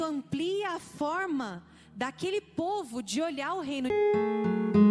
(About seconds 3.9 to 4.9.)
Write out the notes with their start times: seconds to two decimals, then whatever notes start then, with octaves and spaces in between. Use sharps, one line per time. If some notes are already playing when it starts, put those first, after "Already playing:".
Already playing: G#4
4.14 A3
4.44 F#3
4.74 G#3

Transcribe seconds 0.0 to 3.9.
amplia a forma daquele povo de olhar o reino